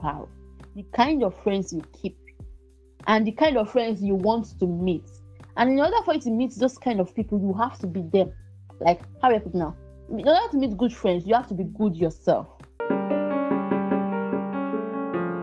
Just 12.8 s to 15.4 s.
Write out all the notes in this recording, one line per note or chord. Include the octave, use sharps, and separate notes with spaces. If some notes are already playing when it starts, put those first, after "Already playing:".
Already playing: D4 A#4
G3
D4
C#4
G3
G3
G3
A#4
G3
C#4
A3
C#4
F3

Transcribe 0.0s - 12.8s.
have, the kind of friends you keep, and the kind of friends you want to meet. And in order for you to meet those kind of people, you have to be them. Like how I put now? In order to meet good friends, you have to be good yourself.